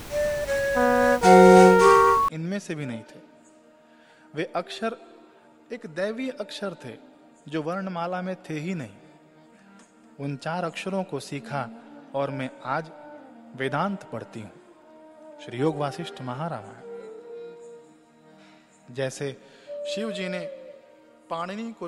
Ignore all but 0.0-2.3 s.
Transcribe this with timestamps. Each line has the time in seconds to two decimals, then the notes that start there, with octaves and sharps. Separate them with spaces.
0.12 D5
0.47 C#5
0.76 B3
1.23 F#3 F#4 A#4 C5 F#5
1.81 G4 C#6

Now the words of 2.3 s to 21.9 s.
इनमें से भी नहीं थे। वे अक्षर, एक दैवीय अक्षर थे, जो वर्णमाला में थे ही नहीं। उन चार अक्षरों को सीखा और मैं आज वेदांत पढ़ती हूँ। श्री योग वासिष्ठ महारामायण। जैसे शिव जी ने पाणिनि को